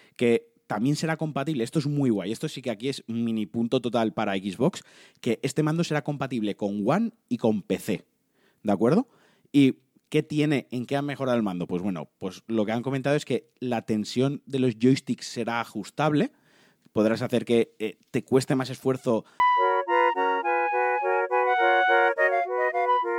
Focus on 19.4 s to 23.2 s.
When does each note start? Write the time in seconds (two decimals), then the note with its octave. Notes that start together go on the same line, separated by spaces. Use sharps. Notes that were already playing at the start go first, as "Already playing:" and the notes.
Already playing: B5
19.57 F#4 A#4 C#5
19.86 F4 B4 A#5
20.15 C#4 F#4 A#4 A#5
20.43 F4 B4 G#5
20.72 F#4 B4
21.00 F#4 A#4 C#5
21.29 F#4 B4 G#5
21.44 F#5
21.58 F4 A#4 C#5
21.87 F4 A#4 C#5
22.16 F#4 A#4 C#5 D#5
22.30 F5
22.44 F#4 B4
22.58 D#5
22.72 F#4 B4 F5
22.88 B5
23.01 F4 A#4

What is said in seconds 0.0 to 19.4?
Que también será compatible, esto es muy guay, esto sí que aquí es mini punto total para Xbox, que este mando será compatible con One y con PC, ¿de acuerdo? ¿Y qué tiene, en qué ha mejorado el mando? Pues bueno, pues lo que han comentado es que la tensión de los joysticks será ajustable, podrás hacer que eh, te cueste más esfuerzo